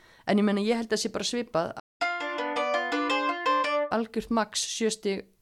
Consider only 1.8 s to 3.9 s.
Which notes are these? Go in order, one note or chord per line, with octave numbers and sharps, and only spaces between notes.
F4 F5
D4
B3
B3 D5
F4
D4 B4
G#4 C5
F4
D4 C5
D4 D5